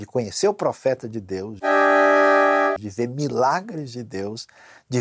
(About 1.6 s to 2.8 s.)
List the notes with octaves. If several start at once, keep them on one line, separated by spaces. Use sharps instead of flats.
D4 G4 D#5 E5 G5 G#5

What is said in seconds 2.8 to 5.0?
de ver milagres de Deus, de